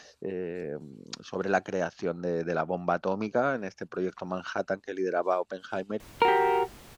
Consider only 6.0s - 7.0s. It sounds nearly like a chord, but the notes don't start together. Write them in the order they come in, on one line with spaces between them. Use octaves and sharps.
A#4 F#4 G4